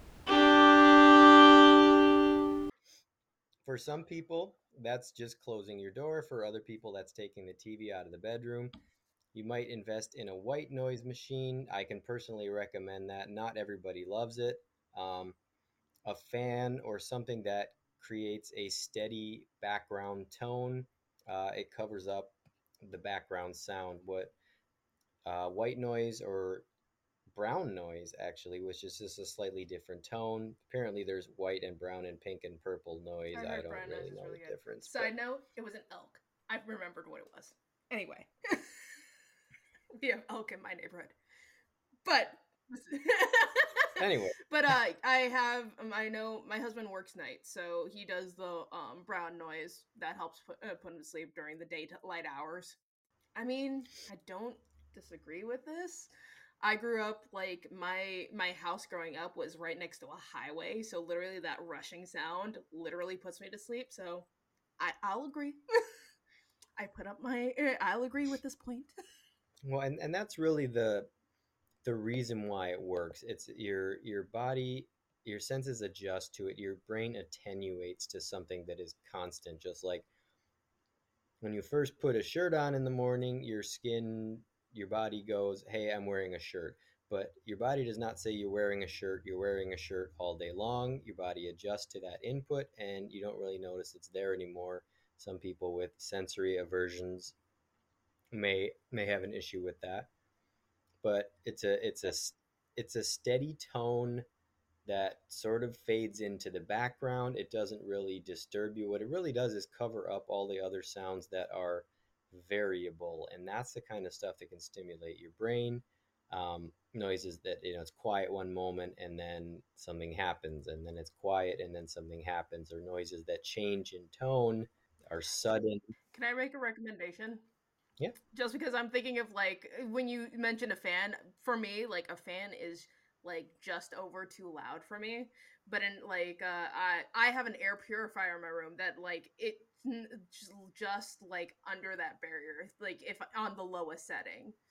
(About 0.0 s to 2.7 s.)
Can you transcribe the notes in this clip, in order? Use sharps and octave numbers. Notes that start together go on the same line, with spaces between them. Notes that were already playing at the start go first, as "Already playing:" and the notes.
D4 G4